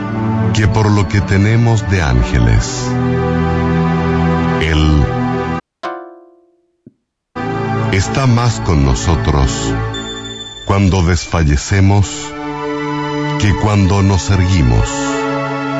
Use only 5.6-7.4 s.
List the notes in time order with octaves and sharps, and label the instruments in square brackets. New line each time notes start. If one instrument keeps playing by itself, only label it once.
[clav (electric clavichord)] E4 F4 C5 D5 F#5